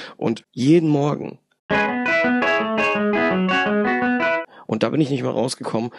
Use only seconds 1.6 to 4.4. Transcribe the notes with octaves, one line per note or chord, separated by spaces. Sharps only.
G#3 C#4 G#4 B4
B3
E4 B4
B3
E4 G#4 C#5
A3
D#4 G#4 C#5
G#3
B3 E4 G#4
F#3
C#4 F#4 C#5
G#3
B3 F#4
B3
E4 B4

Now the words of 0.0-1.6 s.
Und jeden Morgen